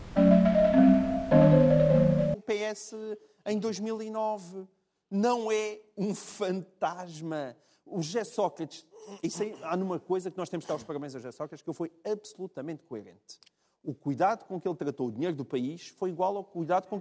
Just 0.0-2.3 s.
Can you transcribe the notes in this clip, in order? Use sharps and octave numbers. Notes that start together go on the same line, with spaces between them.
F#3 A3 C#4 D5
E5
E5
D#5
E5
G3 C4
D#3 G3 B3 D4 D#5
C#5
C5
C#5
D5
C#5
D#3 F#3 A#3 C5
D5